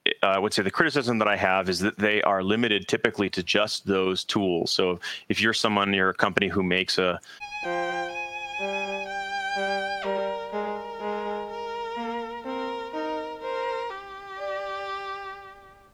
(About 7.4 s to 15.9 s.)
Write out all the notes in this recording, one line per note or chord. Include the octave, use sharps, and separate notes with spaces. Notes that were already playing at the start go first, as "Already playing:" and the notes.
Already playing: G#5
F3 G5
G#5
G3
G5
G3
G3 A#4
G#3 A#4
G#3
A#4
A#3
C4 A#4
D#4 A#4
A#4 C5
G4
D5